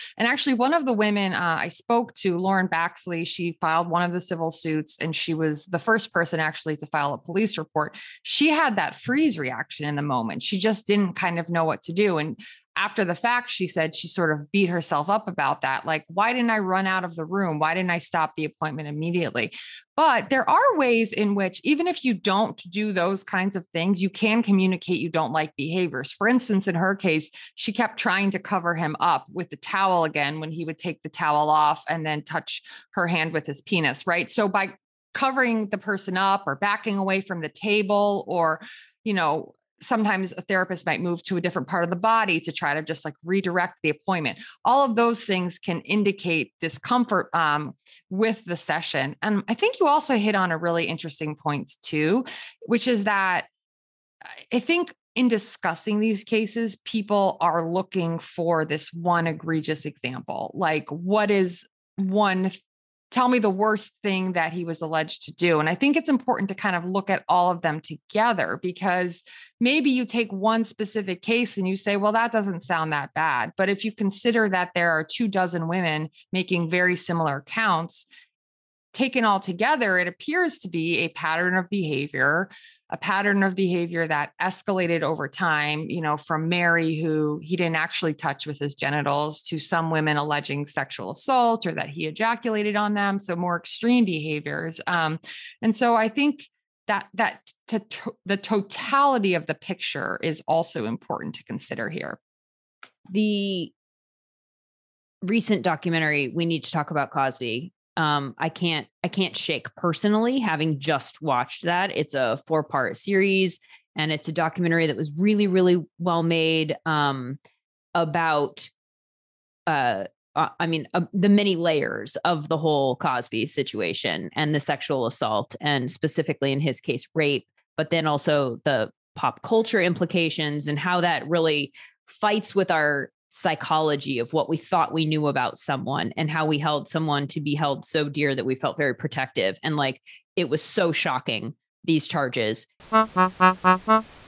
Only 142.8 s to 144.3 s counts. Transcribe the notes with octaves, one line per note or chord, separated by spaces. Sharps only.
A3
F#3
F#3
F#3
A3